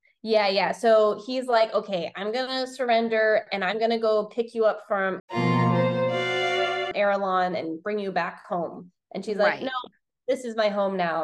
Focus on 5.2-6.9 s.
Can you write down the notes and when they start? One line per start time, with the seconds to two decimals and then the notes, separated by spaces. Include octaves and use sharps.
5.31 B2 F3 A#3 F4 A#5
5.73 C5
6.11 F#4 D5 F5